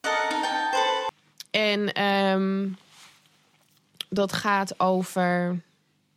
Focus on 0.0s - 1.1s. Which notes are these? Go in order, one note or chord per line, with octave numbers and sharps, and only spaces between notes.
A4 A#4 D#5 F#5
D#4
G5 A5
A4 B4 C5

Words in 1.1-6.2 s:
En ehm, dat gaat over